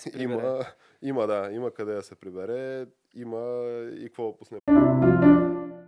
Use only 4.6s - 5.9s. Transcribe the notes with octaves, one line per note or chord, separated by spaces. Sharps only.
D4
C3 E4
F3 F4
D4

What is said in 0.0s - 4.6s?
си прибере. Има, има, да, има къде да се прибере, има и какво пусне